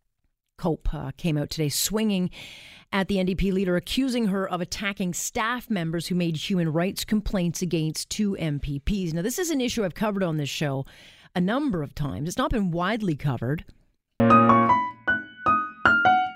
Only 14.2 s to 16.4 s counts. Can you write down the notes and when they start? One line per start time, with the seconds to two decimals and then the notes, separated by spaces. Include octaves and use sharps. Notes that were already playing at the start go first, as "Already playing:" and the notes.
Already playing: A#2 A#3 C#4
14.30 D#6
14.49 C#6
14.69 B5
15.08 F#6
15.46 D#6
15.85 F6
16.05 F#5